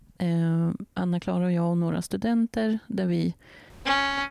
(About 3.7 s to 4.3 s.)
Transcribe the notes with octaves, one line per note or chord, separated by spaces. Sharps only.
C#4